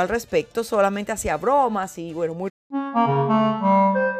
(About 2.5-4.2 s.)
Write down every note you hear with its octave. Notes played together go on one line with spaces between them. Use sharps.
C#4
A#3
C#3
A3
G3
C5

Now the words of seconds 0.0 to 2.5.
al respecto, solamente hacía bromas y bueno, muy